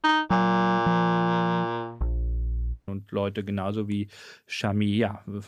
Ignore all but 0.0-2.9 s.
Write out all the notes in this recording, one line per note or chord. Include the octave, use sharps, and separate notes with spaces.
D#4
A#2 F#3
F3
A#1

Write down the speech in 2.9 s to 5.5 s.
und Leute genauso wie Shami ja,